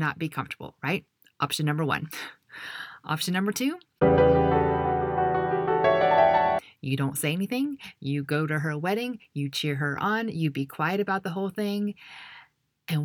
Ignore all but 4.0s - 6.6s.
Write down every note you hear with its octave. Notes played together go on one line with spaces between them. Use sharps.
E2 C#3 E3 G3 G4 B4
G4 B4
G4
F#4 A4
F#4
G4
F#4
F#4
G4
F#4 A4
C#5 E5
D5 F#5
A5
E5 G5
F#5 A5